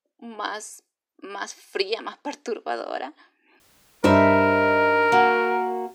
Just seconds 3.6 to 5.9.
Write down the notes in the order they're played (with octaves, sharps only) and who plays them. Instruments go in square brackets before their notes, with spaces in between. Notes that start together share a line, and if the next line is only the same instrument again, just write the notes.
[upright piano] G2 [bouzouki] D#4 C5 E5 [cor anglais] A#4
[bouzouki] A#3 F#4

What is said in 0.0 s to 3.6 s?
más, más fría, más perturbadora.